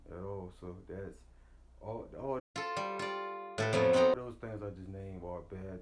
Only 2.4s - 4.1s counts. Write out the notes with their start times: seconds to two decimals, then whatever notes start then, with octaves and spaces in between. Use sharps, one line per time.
2.56 F4 A4
2.77 G3
2.99 F4 D5
3.58 A2 A4 B4
3.73 F2 F3 F#3 B3
3.93 B3 C4 D#4 F#5 G5 A#5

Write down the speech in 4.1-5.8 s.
those things I just named are bad